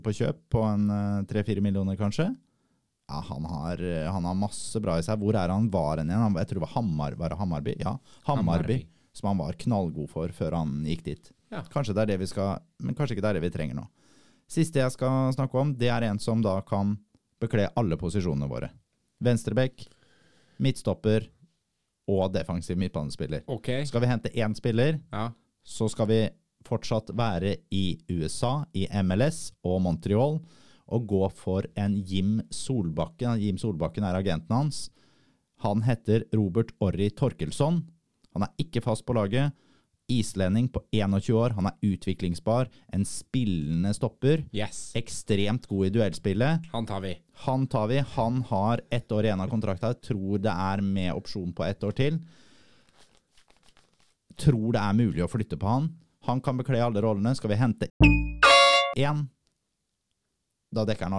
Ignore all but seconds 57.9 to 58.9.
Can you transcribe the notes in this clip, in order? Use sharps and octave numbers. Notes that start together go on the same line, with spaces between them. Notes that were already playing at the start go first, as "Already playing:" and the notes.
A1 D4 D#7
C#5 F5 D6 F6 D#7